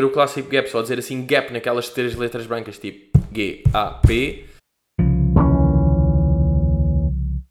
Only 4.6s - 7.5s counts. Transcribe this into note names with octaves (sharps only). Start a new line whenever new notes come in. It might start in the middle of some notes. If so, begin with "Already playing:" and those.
C2 C#3 F3
D#2 E3 C#4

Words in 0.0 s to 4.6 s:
o clássico Gap, só dizer assim Gap naquelas três letras brancas, tipo G, A, P.